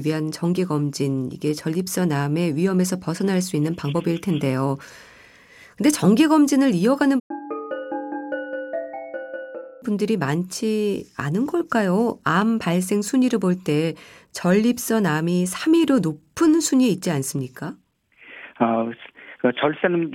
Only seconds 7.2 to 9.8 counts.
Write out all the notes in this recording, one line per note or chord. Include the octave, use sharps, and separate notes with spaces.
D4
A4
C5
D4
D4
C5
C5
E5
G5
C5
C5
B4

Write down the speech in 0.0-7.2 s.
위한 정기 검진 이게 전립선 암의 위험에서 벗어날 수 있는 방법일 텐데요. 근데 정기 검진을 이어가는